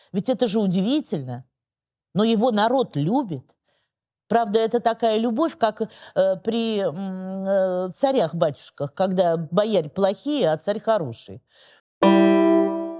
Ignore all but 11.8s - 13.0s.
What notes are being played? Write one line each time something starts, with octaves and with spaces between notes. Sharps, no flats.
G3 E4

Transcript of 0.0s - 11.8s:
Ведь это же удивительно. Но его народ любит. Правда, это такая любовь, как э, при э, царях-батюшках, когда бояре плохие, а царь хороший.